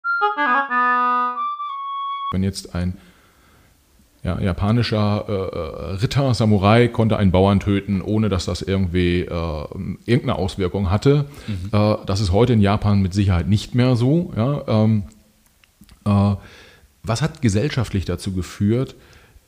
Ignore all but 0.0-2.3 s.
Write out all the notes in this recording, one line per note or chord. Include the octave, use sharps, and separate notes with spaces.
F6
G#4
D4 G#6
B3
C#4
B3 A6
D6
D6
C#6